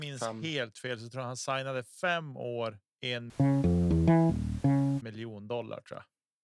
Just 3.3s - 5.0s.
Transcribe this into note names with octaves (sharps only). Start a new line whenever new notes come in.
C#3
F2
E2
E3
D#1
C#3